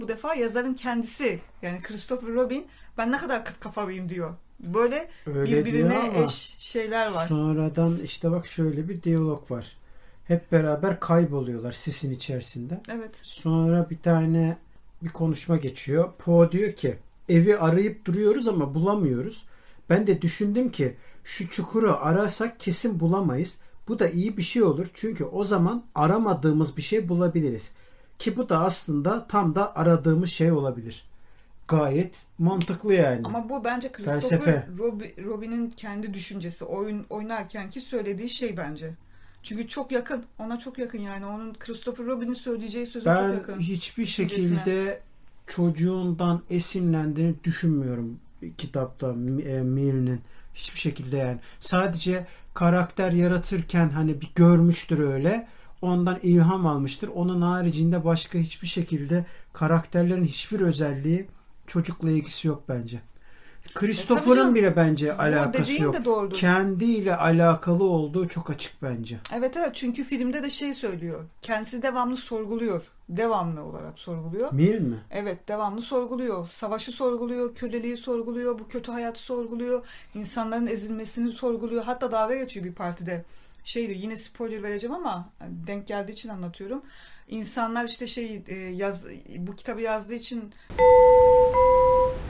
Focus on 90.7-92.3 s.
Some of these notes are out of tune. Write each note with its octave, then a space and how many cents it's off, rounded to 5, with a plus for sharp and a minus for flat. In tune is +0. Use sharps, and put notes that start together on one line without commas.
B4 +25 A5 +30
C5 -35 B5 -10